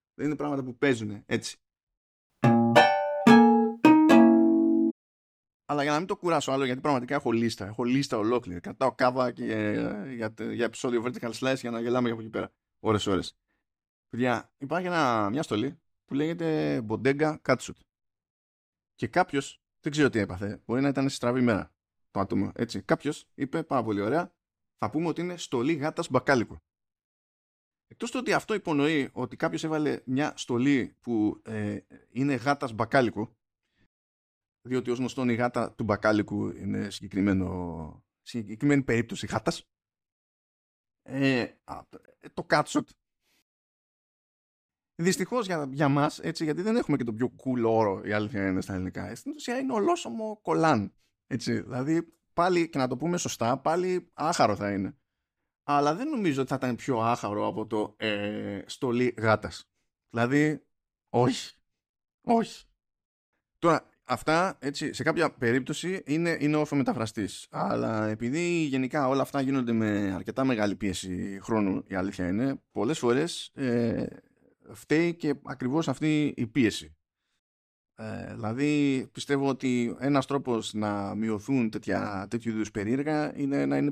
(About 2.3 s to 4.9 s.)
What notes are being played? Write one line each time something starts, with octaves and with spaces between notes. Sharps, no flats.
A#2
D5 F#5 G5 A5
A#3 A4 G#5
D#4
A#3 C#4 E4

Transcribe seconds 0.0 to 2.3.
Δεν είναι πράγματα που παίζουν έτσι.